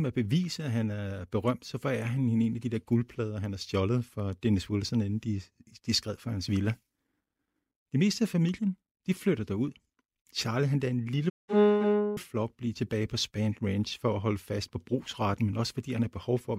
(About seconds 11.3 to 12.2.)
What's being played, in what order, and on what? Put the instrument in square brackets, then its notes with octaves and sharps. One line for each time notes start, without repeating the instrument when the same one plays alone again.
[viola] G#3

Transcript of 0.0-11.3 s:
at bevise, at han er berømt, så får er han en af de der guldplader, han har stjålet for Dennis Wilson, inden de, de skred for hans villa. Det meste af familien, de flytter derud. Charlie han lader en lille